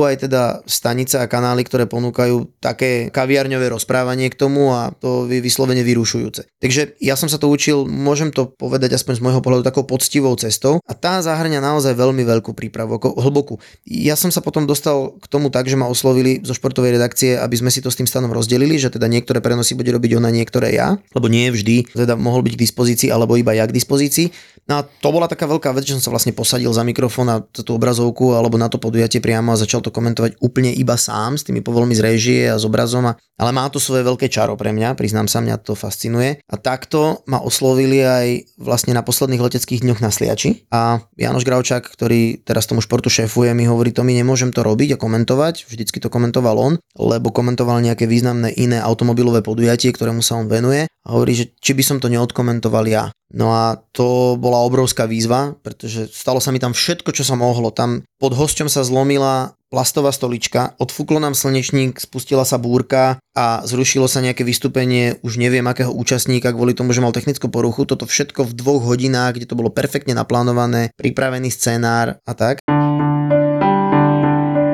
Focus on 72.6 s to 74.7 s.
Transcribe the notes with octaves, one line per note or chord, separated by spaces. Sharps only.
D3
D3
D4
G3
D3
D3
D4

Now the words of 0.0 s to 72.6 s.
aj teda stanice a kanály, ktoré ponúkajú také kaviarňové rozprávanie k tomu a to je vyslovene vyrušujúce. Takže ja som sa to učil, môžem to povedať aspoň z môjho pohľadu takou poctivou cestou a tá zahrňa naozaj veľmi veľkú prípravu, ako hlbokú. Ja som sa potom dostal k tomu tak, že ma oslovili zo športovej redakcie, aby sme si to s tým stanom rozdelili, že teda niektoré prenosy bude robiť ona, niektoré ja, lebo nie vždy teda mohol byť k dispozícii alebo iba ja k dispozícii. No a to bola taká veľká vec, že som sa vlastne posadil za mikrofón na tú obrazovku alebo na to podujatie priamo a začal to komentovať úplne iba sám s tými povolmi z režie a s obrazom. A, ale má to svoje veľké čaro pre mňa, priznám sa, mňa to fascinuje. A takto ma oslovili aj vlastne na posledných leteckých dňoch na Sliači. A Janoš Gravčák, ktorý teraz tomu športu šéfuje, mi hovorí, to my nemôžem to robiť a komentovať. Vždycky to komentoval on, lebo komentoval nejaké významné iné automobilové podujatie, ktorému sa on venuje. A hovorí, že či by som to neodkomentoval ja. No a to bola obrovská výzva, pretože stalo sa mi tam všetko, čo sa mohlo. Tam pod hosťom sa zlomila plastová stolička, odfúklo nám slnečník, spustila sa búrka a zrušilo sa nejaké vystúpenie už neviem akého účastníka kvôli tomu, že mal technickú poruchu. Toto všetko v dvoch hodinách, kde to bolo perfektne naplánované, pripravený scenár a tak,